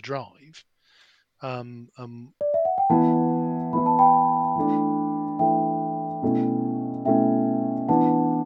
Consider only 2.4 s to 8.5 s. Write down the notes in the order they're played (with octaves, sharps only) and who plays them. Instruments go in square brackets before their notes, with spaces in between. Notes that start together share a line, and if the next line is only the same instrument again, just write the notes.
[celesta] D5
E5
F#5
G5
[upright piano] E3 B3 E4 [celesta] F#5 A5
[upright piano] E3 B3 E4 [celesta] B5
[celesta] A5
G5 B5
[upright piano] E3 A3 D4
[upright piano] E3 A3 D4 [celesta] E5 G5
[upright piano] B2 A3 C#4 E4
[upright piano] B2 A3 C#4 E4 [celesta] E5 G5
[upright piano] E3 B3 D4 [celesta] F#5 A5